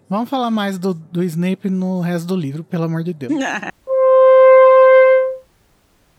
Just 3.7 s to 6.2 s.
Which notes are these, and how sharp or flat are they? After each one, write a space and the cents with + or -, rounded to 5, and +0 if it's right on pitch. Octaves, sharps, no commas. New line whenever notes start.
C5 -5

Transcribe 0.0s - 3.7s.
Vamos falar mais do, do Snape no resto do livro, pelo amor de Deus.